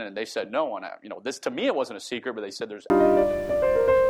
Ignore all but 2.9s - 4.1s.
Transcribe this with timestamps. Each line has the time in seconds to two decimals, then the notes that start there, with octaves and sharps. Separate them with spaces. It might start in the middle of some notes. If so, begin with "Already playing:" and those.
Already playing: G3 D4 D#4 F4
3.00 D#5
3.17 D5
3.49 D5
3.62 C5
3.75 A#4
3.88 C5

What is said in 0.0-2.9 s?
And they said no. And, I, you know, this to me, it wasn't a secret, but they said there's